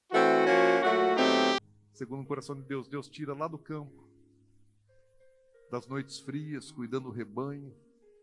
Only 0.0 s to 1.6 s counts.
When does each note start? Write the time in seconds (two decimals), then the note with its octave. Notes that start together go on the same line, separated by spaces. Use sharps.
0.12 E3 A3 C4 F#4
0.46 F3 A#3 C#4
0.81 A#2 F#3 A3 F#4
1.16 B2 F#3 A3 C4 D#4 G4